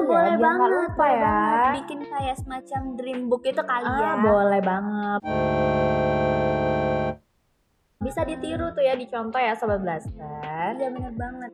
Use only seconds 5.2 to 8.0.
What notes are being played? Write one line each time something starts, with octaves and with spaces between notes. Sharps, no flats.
D2 G#2 A3 D#4 G5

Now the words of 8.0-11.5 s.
Bisa ditiru tuh ya, dicontoh ya Sobat Blaster. Iya bener banget.